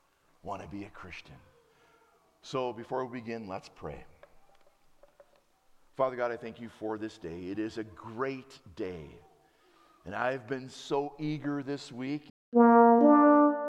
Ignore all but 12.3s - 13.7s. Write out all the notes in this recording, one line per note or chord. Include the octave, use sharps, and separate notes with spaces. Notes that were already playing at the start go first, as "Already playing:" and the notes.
A#3
D4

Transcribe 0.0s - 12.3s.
want to be a Christian? So before we begin, let's pray. Father God, I thank you for this day. It is a great day. And I've been so eager this week.